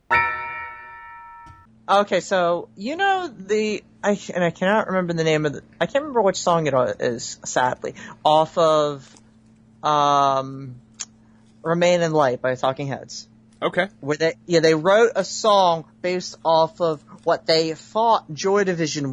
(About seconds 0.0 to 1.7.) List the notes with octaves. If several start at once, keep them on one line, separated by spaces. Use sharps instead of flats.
A#5 E6 A6 A#6 C#7 D7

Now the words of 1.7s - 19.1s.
Okay, so you know the I and I cannot remember the name of the I can't remember which song it is. Sadly, off of um, "Remain in Light" by Talking Heads. Okay. where they yeah they wrote a song based off of what they thought Joy Division